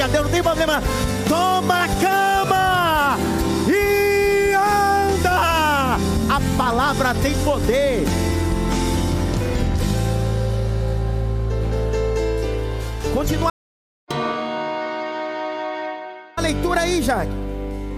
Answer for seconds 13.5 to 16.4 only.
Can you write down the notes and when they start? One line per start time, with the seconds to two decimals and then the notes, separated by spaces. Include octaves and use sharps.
14.10 A#3 D#4 F#4 B4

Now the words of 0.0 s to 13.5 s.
a Deus, não tem problema. Toma cama e anda. A palavra tem poder. Continua